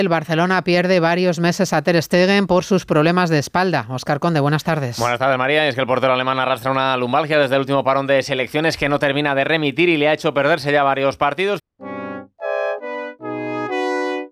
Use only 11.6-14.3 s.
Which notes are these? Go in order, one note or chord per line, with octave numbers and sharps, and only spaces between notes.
G2 B2 G3 C4 C#4
G#4 C5 D5 E5 G5 G#5
B3 D4 B4
B2 D#4 G#4
D4 F#4 B4